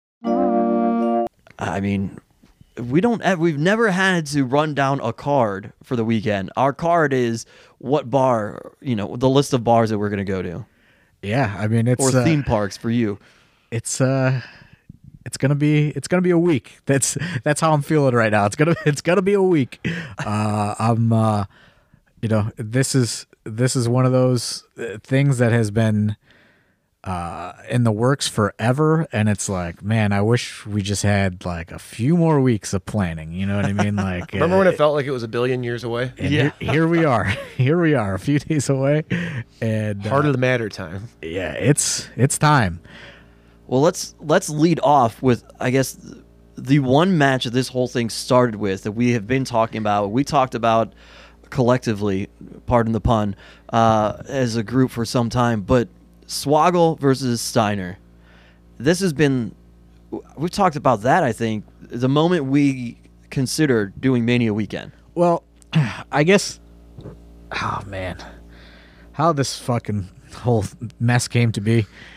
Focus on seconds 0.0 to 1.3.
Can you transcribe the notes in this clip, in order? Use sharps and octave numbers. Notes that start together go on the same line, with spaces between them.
G3 A#3 D4 F4 D5 F5
C4
A#3
F4 D5 F5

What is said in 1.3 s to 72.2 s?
I mean, we don't have, we've never had to run down a card for the weekend. Our card is what bar, you know, the list of bars that we're going to go to Yeah, I mean it's or uh, theme parks for you. it's uh it's gonna be it's gonna be a week. That's that's how I'm feeling right now. It's gonna it's gonna be a week. Uh, I'm uh, you know this is this is one of those uh, things that has been uh in the works forever and it's like man i wish we just had like a few more weeks of planning you know what i mean like Remember uh, when it felt like it was a billion years away? and Yeah. here, here we are here we are a few days away and uh, of the matter time. yeah it's it's time Well, let's let's lead off with I guess the one match that this whole thing started with that we have been talking about. We talked about collectively, pardon the pun, uh, as a group for some time. But Swoggle versus Steiner, this has been we've talked about that. I think the moment we considered doing Mania Weekend. Well, I guess. Oh man, how this fucking whole mess came to be